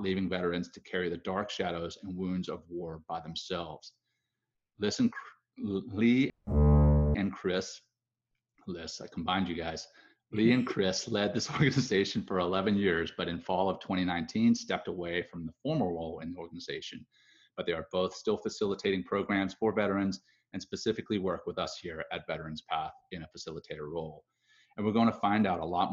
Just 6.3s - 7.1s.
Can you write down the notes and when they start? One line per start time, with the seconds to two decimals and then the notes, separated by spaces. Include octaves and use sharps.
6.51 D2